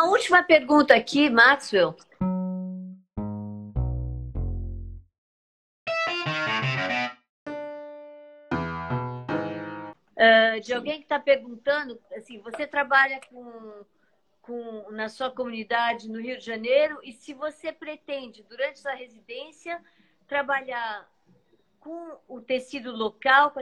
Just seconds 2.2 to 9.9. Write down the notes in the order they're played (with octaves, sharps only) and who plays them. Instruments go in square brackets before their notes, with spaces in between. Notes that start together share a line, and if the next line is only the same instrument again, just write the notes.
[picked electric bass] F#3
G#2
B1
F1
[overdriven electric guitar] E5
F4
D#3
A2
C3
F#2
B2
[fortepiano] D4
E2
B2
G#2 D#3 E3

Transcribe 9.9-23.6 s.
Uh, de alguém que está perguntando, assim, você trabalha com, com, na sua comunidade no Rio de Janeiro e se você pretende, durante sua residência, trabalhar com o tecido local, com